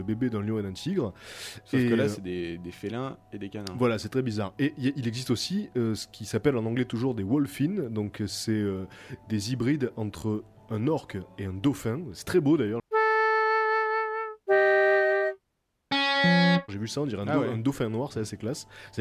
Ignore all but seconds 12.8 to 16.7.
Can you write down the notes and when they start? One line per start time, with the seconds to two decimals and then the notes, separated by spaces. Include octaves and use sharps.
12.90 A4
14.47 G4 D#5
15.92 C#4
16.24 F3